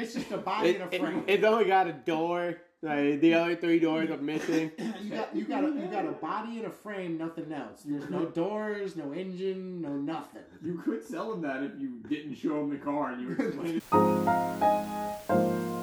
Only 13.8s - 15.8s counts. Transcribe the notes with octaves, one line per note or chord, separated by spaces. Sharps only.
G#2 F3 G#3 C4 A#5 D#6
F5 A#5
D#5 G#5
G#2 F3 A#3 C5 F5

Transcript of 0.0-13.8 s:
It's just a body it, and a it- frame. it's only got a door. Like the other three doors are missing. you got you got a, you got a body and a frame, nothing else. There's no doors, no engine, no nothing. You could sell him that if you didn't show him the car and you explained